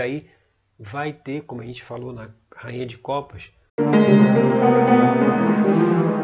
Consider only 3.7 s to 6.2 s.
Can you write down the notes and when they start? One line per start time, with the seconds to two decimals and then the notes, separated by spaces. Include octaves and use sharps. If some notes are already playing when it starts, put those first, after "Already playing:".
3.78 D3 A#3
3.93 G#3
4.07 C#3 G3
4.21 C3 G#3
4.35 A#3
4.50 A#3
4.62 B3
4.75 A#3
4.87 B2 B3
5.00 A#3
5.07 C3
5.21 C#3 G#3
5.36 E3
5.44 A3
5.49 D#3 G#3
5.64 D#3 G3
5.72 E3
5.78 F3
5.92 E3
6.07 D#3 G#3